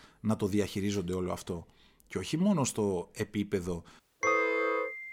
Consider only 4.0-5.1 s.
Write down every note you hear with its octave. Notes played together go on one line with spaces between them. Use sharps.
E4 A4 B4 C5 C#6 D#6 C7